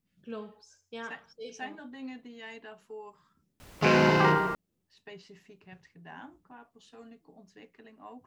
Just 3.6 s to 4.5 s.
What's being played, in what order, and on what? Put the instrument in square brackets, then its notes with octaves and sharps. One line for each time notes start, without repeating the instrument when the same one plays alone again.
[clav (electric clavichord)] B2 G#3 [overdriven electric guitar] D#3 F#3 [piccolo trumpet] C5
[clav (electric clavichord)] G4 A#4